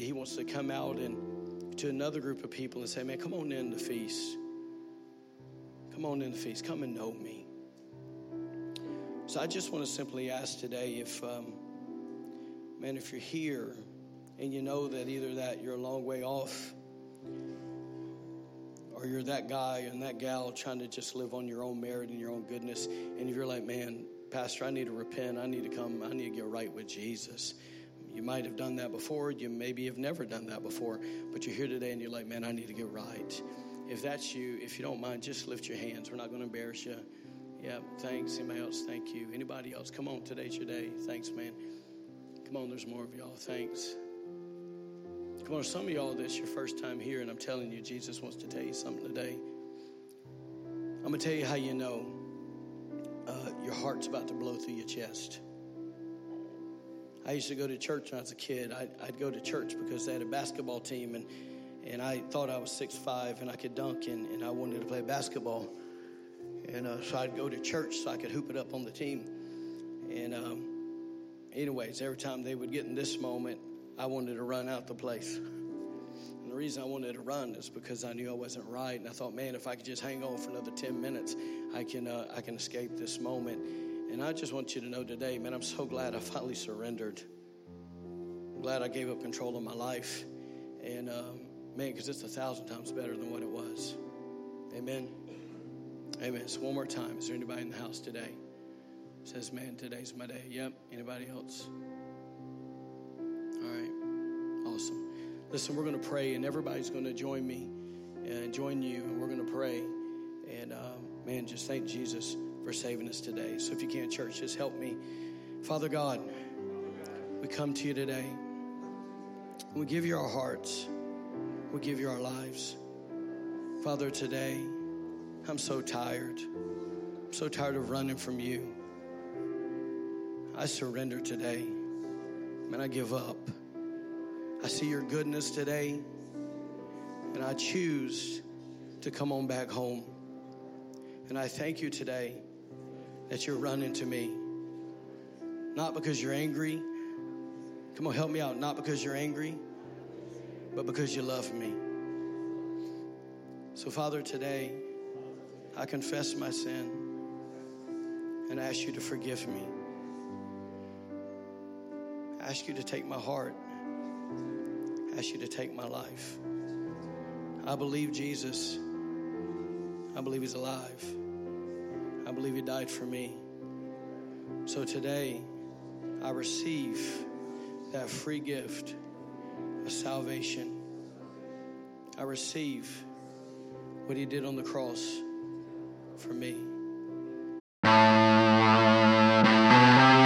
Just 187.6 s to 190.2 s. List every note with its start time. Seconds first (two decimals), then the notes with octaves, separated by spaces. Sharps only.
187.84 A2
189.44 A2
189.70 B2
189.97 C3